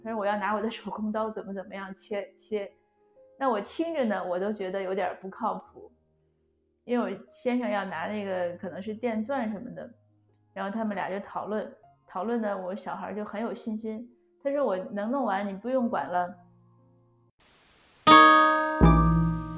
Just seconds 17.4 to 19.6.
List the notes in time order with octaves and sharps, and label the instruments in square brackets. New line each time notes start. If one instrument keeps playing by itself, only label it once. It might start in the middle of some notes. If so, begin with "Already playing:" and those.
[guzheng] D#4 C#5
[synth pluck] A#1 E3 D6